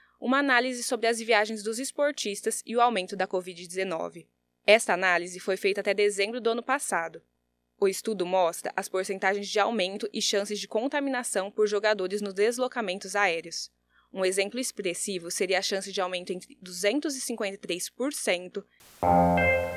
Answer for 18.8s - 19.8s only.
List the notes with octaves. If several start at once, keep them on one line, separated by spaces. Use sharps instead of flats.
F2
C5